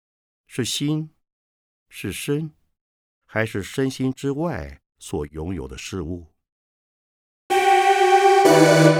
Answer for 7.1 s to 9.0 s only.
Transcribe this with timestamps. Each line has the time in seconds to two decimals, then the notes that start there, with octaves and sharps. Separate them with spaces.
7.50 F#4 G4 G5
8.45 D#3 E4 B4 D5 F#6 C#7